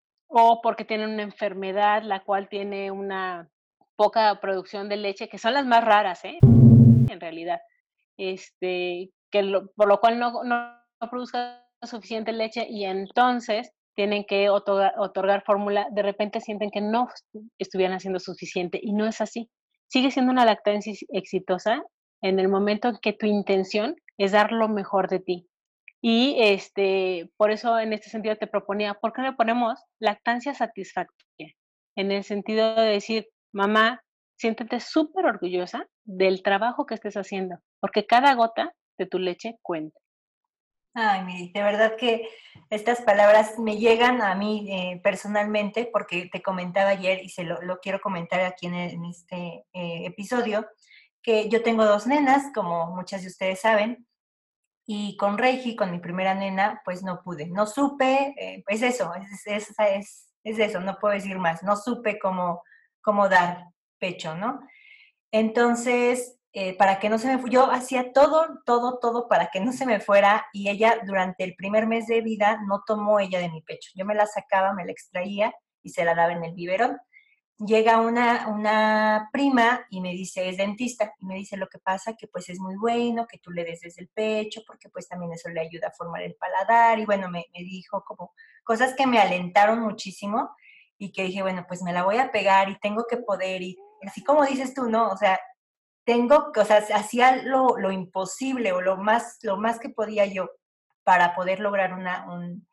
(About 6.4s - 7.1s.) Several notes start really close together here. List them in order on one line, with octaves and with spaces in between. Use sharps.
C3 A#3 A2 A3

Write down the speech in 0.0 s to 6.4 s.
o porque tienen una enfermedad la cual tiene una poca producción de leche, que son las más raras, ¿eh?